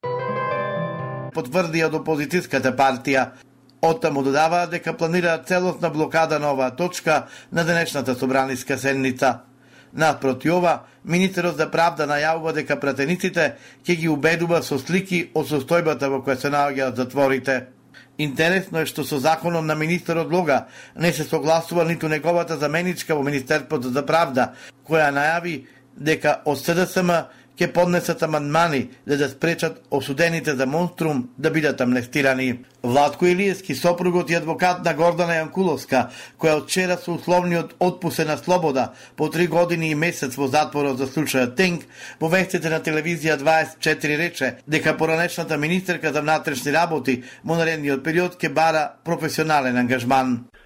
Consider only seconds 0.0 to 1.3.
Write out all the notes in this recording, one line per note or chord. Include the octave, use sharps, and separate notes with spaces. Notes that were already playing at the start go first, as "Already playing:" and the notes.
C3 B4
C5
G#3
C5
C3 D5
E3
C3